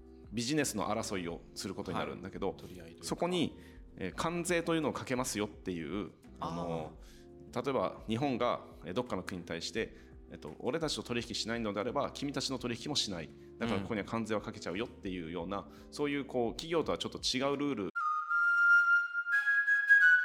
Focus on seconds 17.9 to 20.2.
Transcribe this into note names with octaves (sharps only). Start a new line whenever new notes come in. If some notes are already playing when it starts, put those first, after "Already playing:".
F6
D#6
F6
G#6
G#6
G#6
F#6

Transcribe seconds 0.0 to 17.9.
ビジネスの争いをすることになるんだけど、はい、そこに、えー、関税というのをかけますよっていうあの例えば日本がどっかの国に対してえっと、俺たちと取引しないのであれば君たちの取引もしない。だからここには関税をかけちゃうよっていうような、うん、そういうこう企業とはちょっと違うルー